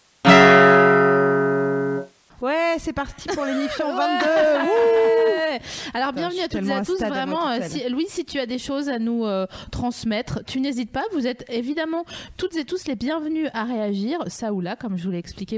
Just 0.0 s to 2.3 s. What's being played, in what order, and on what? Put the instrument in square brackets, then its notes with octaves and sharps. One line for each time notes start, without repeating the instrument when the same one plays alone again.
[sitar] C#3 F#3 E5